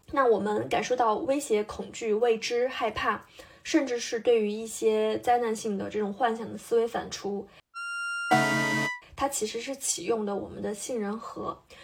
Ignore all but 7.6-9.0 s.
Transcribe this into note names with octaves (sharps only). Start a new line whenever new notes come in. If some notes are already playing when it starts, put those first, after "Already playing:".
F6
C#3 A3 D#4 E5 F#5 B5